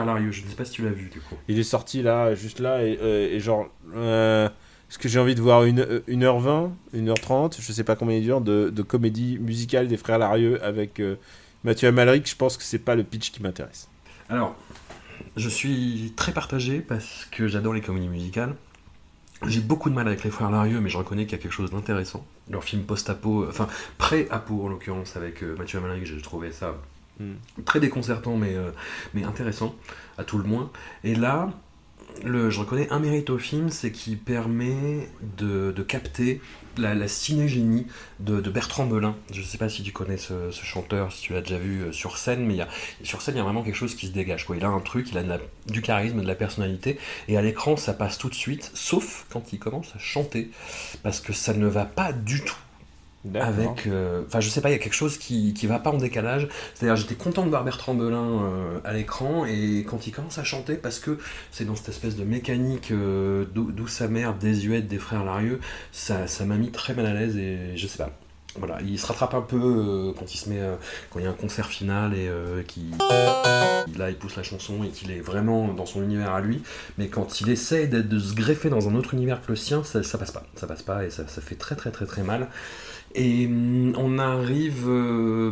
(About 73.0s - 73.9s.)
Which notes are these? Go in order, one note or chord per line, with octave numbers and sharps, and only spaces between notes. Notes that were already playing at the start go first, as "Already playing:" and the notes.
Already playing: G4
B2
C4
B2 B4
F#3